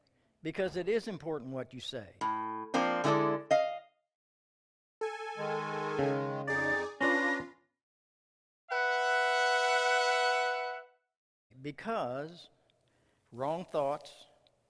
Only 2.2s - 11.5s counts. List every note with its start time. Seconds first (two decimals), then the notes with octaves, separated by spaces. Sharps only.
2.21 A2
2.74 F3 A#3 C4 D4
3.04 D3 G#3 E4 F#4 A4 D5
3.51 D#5 F5
5.01 A4 G#5
5.38 D#3 G#3
5.99 C#3
6.47 F2 D#4 G#4 D5 A6
7.01 C#4 D4 F4 B4 D5 B5 C6 A#6
8.71 B4 E5 F#5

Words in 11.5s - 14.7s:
Because wrong thoughts